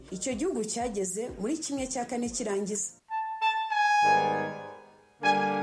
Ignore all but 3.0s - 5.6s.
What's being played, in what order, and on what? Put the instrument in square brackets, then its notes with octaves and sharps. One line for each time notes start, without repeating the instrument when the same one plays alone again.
[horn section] A5
A5
G#5
G#2 D#3 G3 B3
D3 G3 A#3 G#5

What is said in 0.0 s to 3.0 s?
Icyo gihugu cyageze muri kimwe cya kane kirangiza.